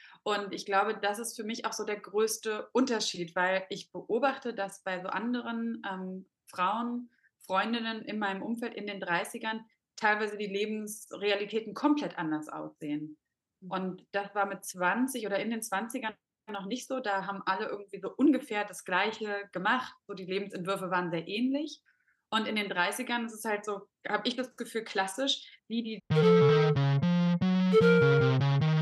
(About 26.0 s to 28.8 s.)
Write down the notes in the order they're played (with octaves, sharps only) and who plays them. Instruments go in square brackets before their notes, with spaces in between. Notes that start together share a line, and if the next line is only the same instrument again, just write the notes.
[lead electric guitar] D#3 [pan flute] A#4
[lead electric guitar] F3 [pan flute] A4
[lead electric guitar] C#3
D#3
C#3
F3
F#3
[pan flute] A4
[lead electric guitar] F3 [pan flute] A#4
[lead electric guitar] C#3
C3
C#3
D#3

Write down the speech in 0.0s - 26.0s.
Und ich glaube, das ist für mich auch so der größte Unterschied, weil ich beobachte, dass bei so anderen ähm, Frauen, Freundinnen in meinem Umfeld in den 30ern teilweise die Lebensrealitäten komplett anders aussehen. Mhm. Und das war mit 20 oder in den 20ern noch nicht so. Da haben alle irgendwie so ungefähr das Gleiche gemacht. So die Lebensentwürfe waren sehr ähnlich. Und in den 30ern ist es halt so, habe ich das Gefühl, klassisch, wie die